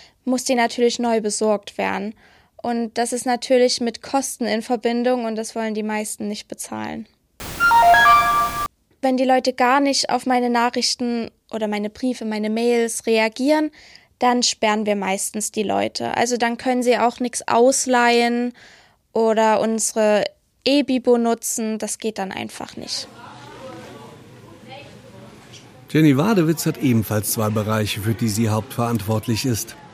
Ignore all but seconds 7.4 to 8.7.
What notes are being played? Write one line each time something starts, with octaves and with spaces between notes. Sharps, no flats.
F6
A#5
F5
G#6
D6